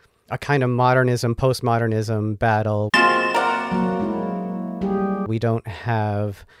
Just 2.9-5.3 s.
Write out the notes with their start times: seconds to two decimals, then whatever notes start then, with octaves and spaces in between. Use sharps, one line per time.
2.94 G#3 A#3 C4 F4 F#4 C6 A6 E7
3.34 A#4 D5 F#5
3.71 F#3 A#3 F#4
4.00 G#3 A#3 E4
4.81 G3 G4 G#4